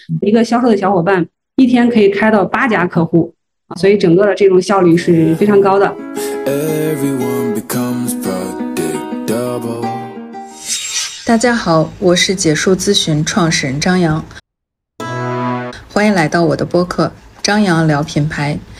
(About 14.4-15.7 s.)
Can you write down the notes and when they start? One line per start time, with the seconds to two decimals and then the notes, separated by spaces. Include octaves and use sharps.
15.00 B2 E4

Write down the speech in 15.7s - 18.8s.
欢迎来到我的播客张扬聊品牌。